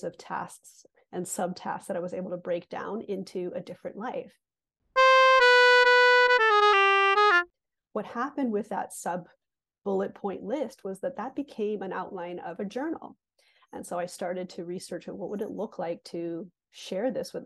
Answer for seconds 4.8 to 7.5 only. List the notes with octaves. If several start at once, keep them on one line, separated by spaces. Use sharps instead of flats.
C5
B4
B4
B4
A4
G#4
G#4
G4
G#4
F4